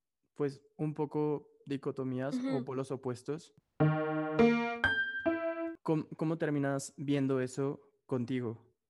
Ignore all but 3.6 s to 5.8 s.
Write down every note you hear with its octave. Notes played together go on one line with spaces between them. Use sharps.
D#3
A#3
G6
E4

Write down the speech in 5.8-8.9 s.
¿Cómo, ¿Cómo, terminas viendo eso contigo?